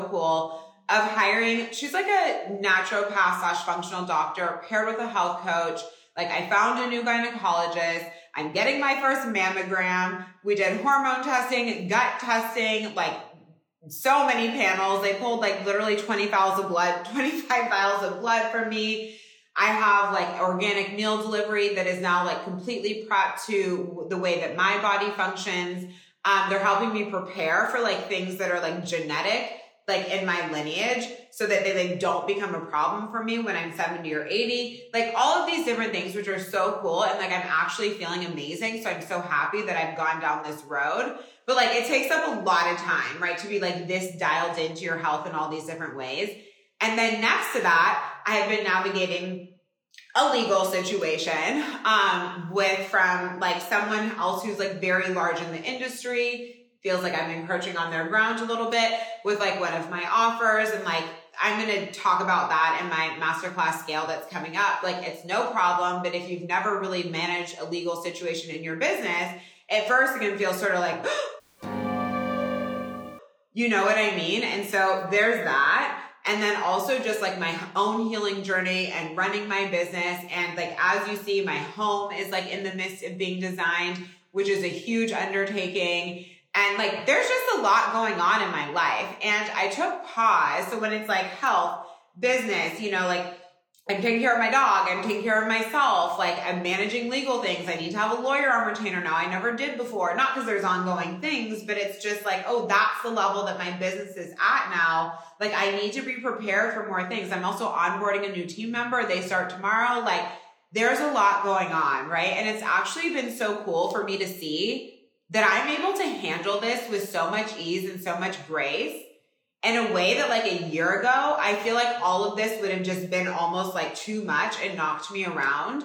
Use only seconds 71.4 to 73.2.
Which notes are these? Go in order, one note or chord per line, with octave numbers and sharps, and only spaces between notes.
G1 D#2 G#2 C5 D5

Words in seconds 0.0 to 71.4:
cool of hiring. She's like a naturopath slash functional doctor paired with a health coach. Like I found a new gynecologist. I'm getting my first mammogram. We did hormone testing, gut testing, like so many panels. They pulled like literally 20 vials of blood, 25 vials of blood from me. I have like organic meal delivery that is now like completely prepped to the way that my body functions. Um, they're helping me prepare for like things that are like genetic like in my lineage so that they like don't become a problem for me when I'm 70 or 80. Like all of these different things, which are so cool. And like I'm actually feeling amazing. So I'm so happy that I've gone down this road. But like it takes up a lot of time, right? To be like this dialed into your health in all these different ways. And then next to that, I have been navigating a legal situation um, with from like someone else who's like very large in the industry feels like I'm encroaching on their ground a little bit with like one of my offers and like I'm going to talk about that in my masterclass scale that's coming up. Like it's no problem, but if you've never really managed a legal situation in your business, at first it can feel sort of like,